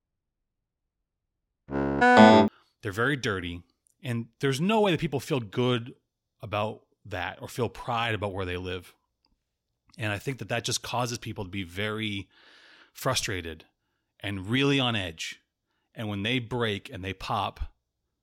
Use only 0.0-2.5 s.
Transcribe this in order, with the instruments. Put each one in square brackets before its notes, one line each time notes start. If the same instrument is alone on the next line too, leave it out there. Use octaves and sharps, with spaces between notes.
[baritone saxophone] C#2
B3
[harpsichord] A2
[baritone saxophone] G2